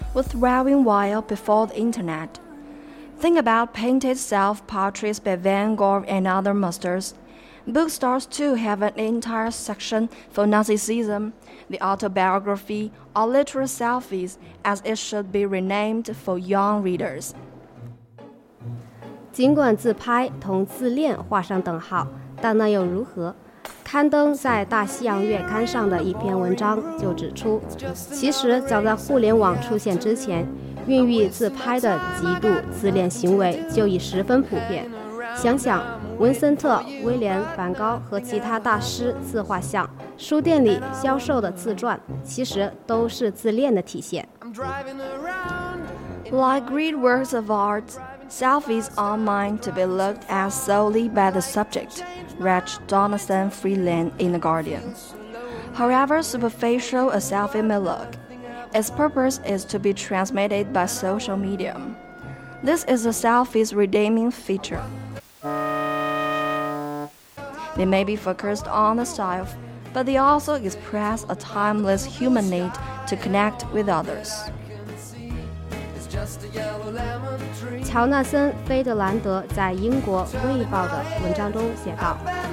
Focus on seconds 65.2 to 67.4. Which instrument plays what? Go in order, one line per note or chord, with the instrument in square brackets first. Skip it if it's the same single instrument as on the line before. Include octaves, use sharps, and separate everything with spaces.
[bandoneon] D3 [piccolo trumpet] D#5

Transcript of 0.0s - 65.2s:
was thriving while before the internet. Think about painted self portraits by Van Gogh and other masters. Bookstores too have an entire section for narcissism, the autobiography, or literal selfies, as it should be renamed for young readers. 尽管自拍同自恋画上等号，但那又如何？刊登在《大西洋月刊》上的一篇文章就指出，其实早在互联网出现之前，孕育自拍的极度自恋行为就已十分普遍。想想文森特、威廉·梵高和其他大师自画像，书店里销售的自传，其实都是自恋的体现。Like great works of art, selfies are mine to be looked at solely by the subject, read Jonathan Freedland in The Guardian. However superficial a selfie may look, its purpose is to be transmitted by social media. This is the selfie's redeeming feature.